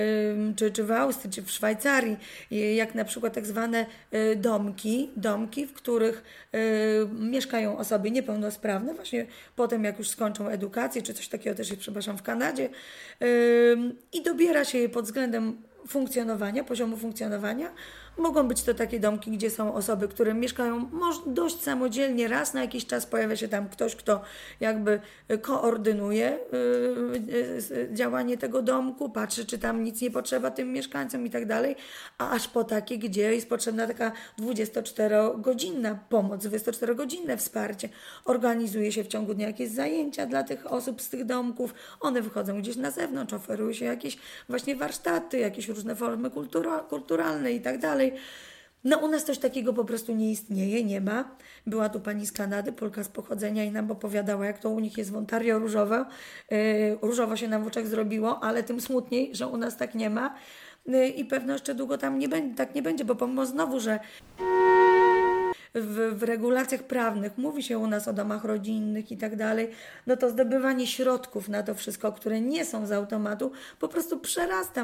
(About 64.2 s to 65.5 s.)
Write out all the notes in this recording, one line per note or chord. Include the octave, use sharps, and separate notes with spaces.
F#4 A#4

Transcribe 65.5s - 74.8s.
w, w regulacjach prawnych mówi się u nas o domach rodzinnych i tak dalej, no to zdobywanie środków na to wszystko, które nie są z automatu, po prostu przerasta